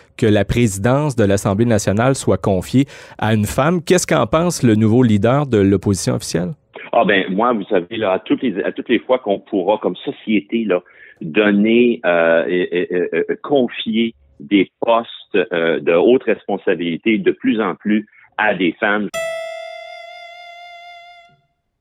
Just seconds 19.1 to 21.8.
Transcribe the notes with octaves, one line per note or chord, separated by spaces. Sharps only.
E5 F5